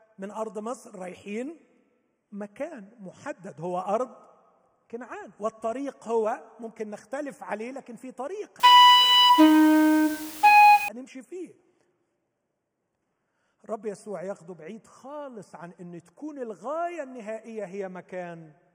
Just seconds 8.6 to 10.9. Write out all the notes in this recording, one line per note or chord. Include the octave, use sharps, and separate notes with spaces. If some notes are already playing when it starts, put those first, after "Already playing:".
B5
D#4
G#5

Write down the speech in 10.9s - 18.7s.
هنمشي فيه. الرب يسوع ياخده بعيد خالص عن إن تكون الغاية النهائية هي مكان